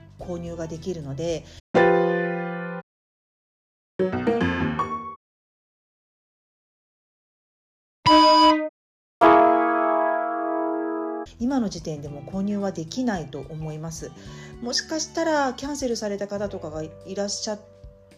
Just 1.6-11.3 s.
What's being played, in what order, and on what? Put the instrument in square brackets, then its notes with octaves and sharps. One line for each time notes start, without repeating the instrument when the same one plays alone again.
[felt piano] F3 F4 G4 B4 A6
[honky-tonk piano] F#3
B1
A#3
F2
D#2
C#6
[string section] D#4 [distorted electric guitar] B5
[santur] A#3 E4 G#4 C#6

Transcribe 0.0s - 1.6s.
購入ができるので